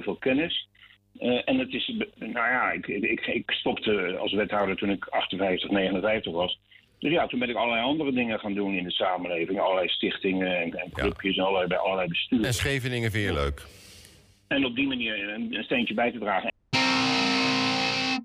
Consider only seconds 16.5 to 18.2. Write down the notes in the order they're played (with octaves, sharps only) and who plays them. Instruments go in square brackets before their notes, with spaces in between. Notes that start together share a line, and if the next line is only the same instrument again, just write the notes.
[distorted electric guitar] C4 A#4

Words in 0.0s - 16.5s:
veel kennis. Eh, en het is, nou ja, ik, ik, ik stopte als wethouder toen ik 58, 59 was. Dus ja, toen ben ik allerlei andere dingen gaan doen in de samenleving. Allerlei stichtingen en, en clubjes en allerlei, bij allerlei besturen. En Scheveningen vind je leuk? En op die manier een, een steentje bij te dragen.